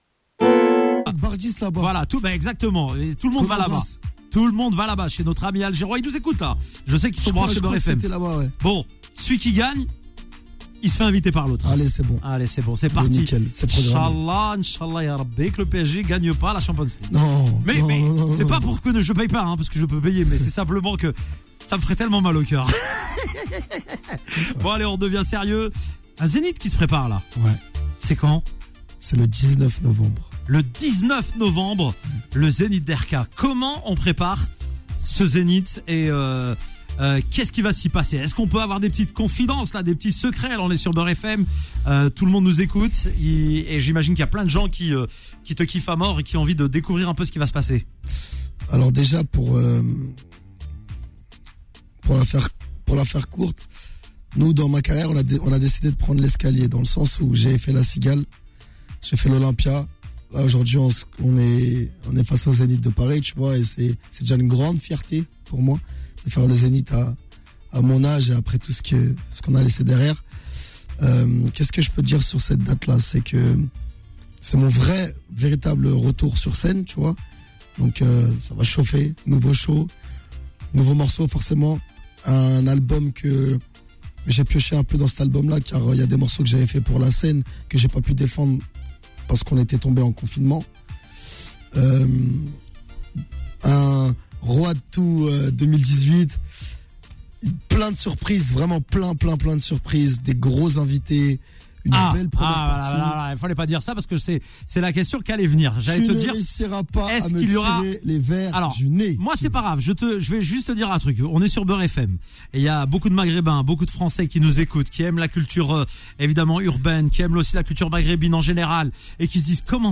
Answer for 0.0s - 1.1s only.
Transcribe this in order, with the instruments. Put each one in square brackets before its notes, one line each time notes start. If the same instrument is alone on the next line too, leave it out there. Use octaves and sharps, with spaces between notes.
[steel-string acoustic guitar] A#3 B3 C#5 [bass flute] F4 [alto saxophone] A4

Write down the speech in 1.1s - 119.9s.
là-bas. Voilà, tout, bah, exactement. Et tout le monde va là-bas. Tout le monde va là-bas chez notre ami Algérois. Il nous écoute là. Je sais qu'ils sont branchés dans FM. ouais. Bon, celui qui gagne, il se fait inviter par l'autre. Allez, c'est bon. Allez, c'est bon, c'est parti. nickel, c'est. Inch'Allah, Inch'Allah, ya Rabbi, que le PSG gagne pas la Champions League. Non. Mais, non, mais c'est pas pour que je paye pas, hein, parce que je peux payer, mais c'est simplement que ça me ferait tellement mal au cœur. bon, allez, on devient sérieux. Un Zénith qui se prépare là. Ouais. C'est quand? C'est le 19 novembre. Le 19 novembre, le Zénith d'Erka. Comment on prépare ce Zénith et euh, euh, qu'est-ce qui va s'y passer? Est-ce qu'on peut avoir des petites confidences là, des petits secrets? Là, on est sur Beurre FM, euh, tout le monde nous écoute il- et j'imagine qu'il y a plein de gens qui qui te kiffent à mort et qui ont envie de découvrir un peu ce qui va se passer. Alors déjà pour pour la faire pour la faire courte, nous dans ma carrière on a on a décidé de prendre l'escalier dans le sens où j'ai fait la Cigale, j'ai fait l'Olympia. Aujourd'hui on, est on est face au Zénith de Paris, tu vois, et c'est déjà une grande fierté pour moi de faire le Zénith à à mon âge et après tout ce que ce qu'on a laissé derrière. Euh, Qu'est-ce que je peux dire sur cette date-là? C'est que c'est mon vrai véritable retour sur scène, tu vois. Donc euh, ça va chauffer, nouveau show, nouveau morceau forcément, un album que j'ai pioché un peu dans cet album-là car euh, il y a des morceaux que j'avais fait pour la scène que j'ai pas pu défendre parce qu'on était tombé en confinement. Euh, un Roi de tout euh, 2018, plein de surprises, vraiment plein, plein, plein de surprises, des gros invités, une ah, belle première ah, partie. il fallait pas dire ça parce que c'est c'est la question qu'allait venir. J'allais te ne dire. pas est-ce à me qu'il y aura- les verres Alors, du nez. Moi, c'est pas grave. Je te, je vais juste te dire un truc. On est sur Beurre FM. Et il y a beaucoup de Maghrébins, beaucoup de Français qui nous écoutent, qui aiment la culture, euh, évidemment, urbaine, qui aiment aussi la culture maghrébine en général, et qui se disent, comment